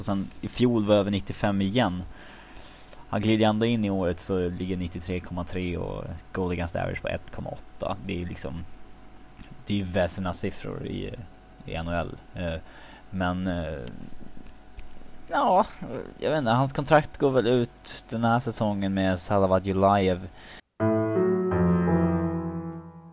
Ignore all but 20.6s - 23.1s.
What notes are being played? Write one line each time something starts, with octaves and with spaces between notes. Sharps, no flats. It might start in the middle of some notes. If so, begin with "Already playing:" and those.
A2
F#3
F2
E3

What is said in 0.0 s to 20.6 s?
och sen i fjol var över 95 igen. Han glider ändå in i året så ligger 93,3 och goal against average på 1,8. Det är liksom det är ju väsena siffror i, i NHL. Eh, men eh, ja, jag vet inte. Hans kontrakt går väl ut den här säsongen med Salavat Julajev.